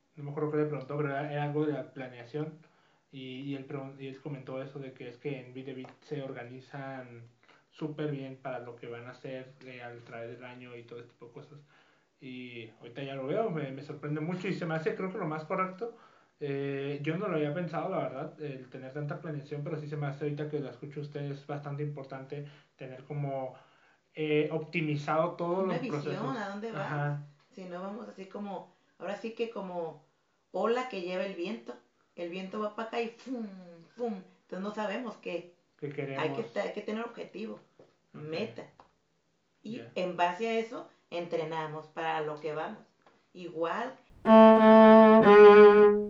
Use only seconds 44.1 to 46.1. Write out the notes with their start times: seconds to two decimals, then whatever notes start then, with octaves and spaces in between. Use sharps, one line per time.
44.27 A3
44.59 A3
45.23 G#3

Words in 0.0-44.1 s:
no me acuerdo qué le preguntó, pero era, algo de la planeación. Y, y, él, y él comentó eso de que es que en Bit se organizan súper bien para lo que van a hacer eh, al través del año y todo este tipo de cosas. Y ahorita ya lo veo, me, me sorprende mucho y se me hace creo que lo más correcto. Eh, yo no lo había pensado, la verdad, el tener tanta planeación, pero sí se me hace ahorita que lo escucho usted es bastante importante tener como eh, optimizado todos Una los visión, procesos. ¿a dónde vas? Ajá. Si no vamos así como, ahora sí que como ola que lleva el viento. El viento va para acá y ¡fum! ¡fum! Entonces no sabemos qué. Que queremos. Hay que, hay que tener objetivo, meta. Y en base a eso entrenamos para lo que vamos. Igual,